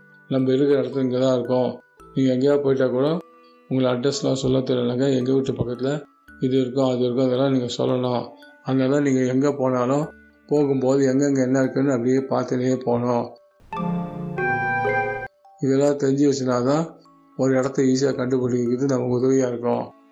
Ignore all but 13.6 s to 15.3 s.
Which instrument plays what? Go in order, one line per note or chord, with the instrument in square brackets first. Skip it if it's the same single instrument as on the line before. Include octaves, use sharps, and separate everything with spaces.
[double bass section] D3 F3 G#3 [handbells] A5 D6
[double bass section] A#2 B3 [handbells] F#4 [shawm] G5
[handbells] G#4 C5 C7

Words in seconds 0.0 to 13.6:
நம்ம இருக்கிற இடத்துல இங்கே தான் இருக்கோம். நீங்கள் எங்கேயாவது போயிட்டா கூட உங்களை அட்ரஸ்லாம் சொல்ல தெரியலனாக்க எங்கள் வீட்டு பக்கத்தில் இது இருக்கும் அது இருக்கும் அதெல்லாம் நீங்கள் சொல்லணும். அதனால நீங்கள் எங்கே போனாலும் போகும்போது எங்கெங்கே என்ன இருக்குன்னு அப்படியே பார்த்துலேயே போகணும்.